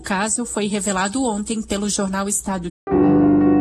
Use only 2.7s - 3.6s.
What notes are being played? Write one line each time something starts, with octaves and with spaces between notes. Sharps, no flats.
G4
G1 G2 D3 F3 F#4
F4
F#4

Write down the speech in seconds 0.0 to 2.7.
caso foi revelado ontem pelo jornal Estado